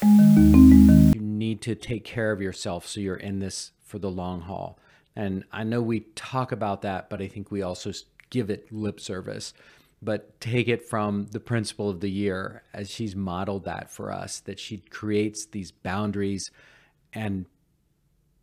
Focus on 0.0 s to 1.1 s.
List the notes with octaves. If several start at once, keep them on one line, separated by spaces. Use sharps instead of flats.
G#3
D#3
D#2
C4
G#3
D#3